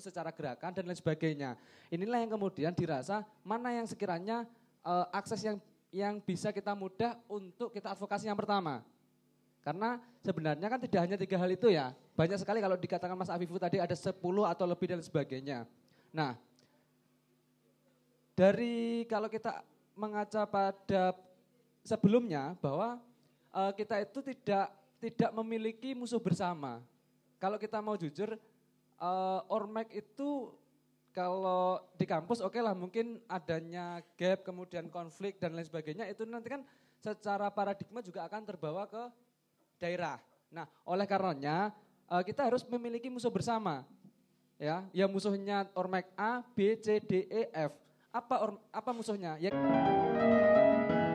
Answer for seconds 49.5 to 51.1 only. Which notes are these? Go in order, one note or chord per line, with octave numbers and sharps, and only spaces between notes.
C#3 C#5
E5
E3 G5
G3 G5
A#3
D#5
A#2 E5
D#5
G#3
D#5
C#3 E5
G#3
E3